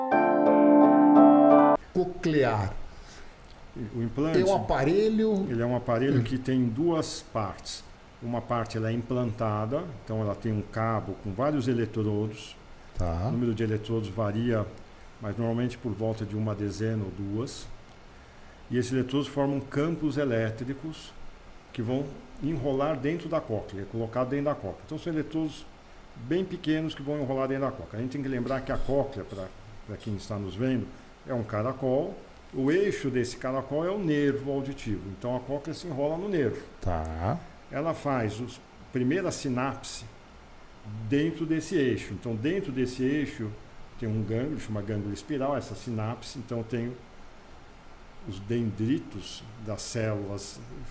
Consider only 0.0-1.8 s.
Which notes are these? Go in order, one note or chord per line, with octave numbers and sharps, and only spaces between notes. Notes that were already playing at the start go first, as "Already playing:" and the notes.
Already playing: C4 A5
D3 F3 A3 G5
D3 F3 A3
D3 A3 C4
D3 A3 C4 E5
D3 A3 D4 D5
B4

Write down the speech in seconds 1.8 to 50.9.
coclear? O implante. É um aparelho. Ele é um aparelho que tem duas partes. Uma parte ela é implantada, então ela tem um cabo com vários eletrodos. Tá. O número de eletrodos varia, mas normalmente por volta de uma dezena ou duas. E esses eletrodos formam campos elétricos que vão enrolar dentro da cóclea, colocado dentro da cóclea. Então são eletrodos bem pequenos que vão enrolar dentro da cóclea. A gente tem que lembrar que a cóclea, para quem está nos vendo, é um caracol. O eixo desse caracol é o nervo auditivo. Então a cóclea se enrola no nervo. Tá. Ela faz a primeira sinapse dentro desse eixo. Então dentro desse eixo tem um gânglio, chama gânglio espiral, essa sinapse. Então tem os dendritos das células,